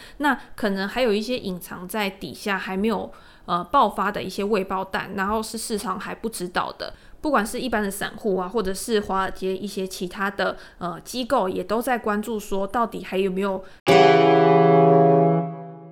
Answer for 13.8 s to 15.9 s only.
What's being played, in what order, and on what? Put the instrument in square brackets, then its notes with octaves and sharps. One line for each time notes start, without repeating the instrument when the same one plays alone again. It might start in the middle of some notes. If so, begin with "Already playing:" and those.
[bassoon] C#3 [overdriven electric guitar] E3 [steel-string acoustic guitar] G4 F#5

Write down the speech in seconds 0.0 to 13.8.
那可能还有一些隐藏在底下还没有呃爆发的一些未爆弹，然后是市场还不知道的。不管是一般的散户啊，或者是华尔街一些其他的呃机构，也都在关注说，到底还有没有